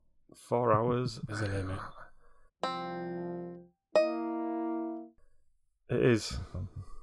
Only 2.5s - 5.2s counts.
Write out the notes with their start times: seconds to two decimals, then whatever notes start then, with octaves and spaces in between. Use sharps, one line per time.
2.63 C2 F3 C4
3.96 A#3 E4 D#5